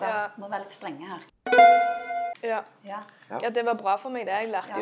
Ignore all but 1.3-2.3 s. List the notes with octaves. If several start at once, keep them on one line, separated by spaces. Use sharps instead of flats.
F#5
B4
F5